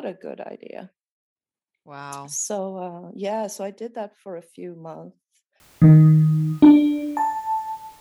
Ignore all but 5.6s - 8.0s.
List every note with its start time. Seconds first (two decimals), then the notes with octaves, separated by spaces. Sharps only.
5.82 D#3
6.62 D4
7.17 A5